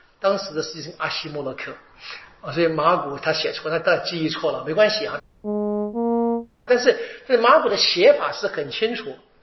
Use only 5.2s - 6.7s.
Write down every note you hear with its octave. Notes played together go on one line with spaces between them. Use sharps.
G#3
A#3